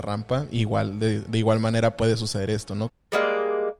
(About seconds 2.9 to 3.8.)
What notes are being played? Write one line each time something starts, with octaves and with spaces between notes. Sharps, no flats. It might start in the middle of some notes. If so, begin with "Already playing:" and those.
G3 G#3 A#3 D5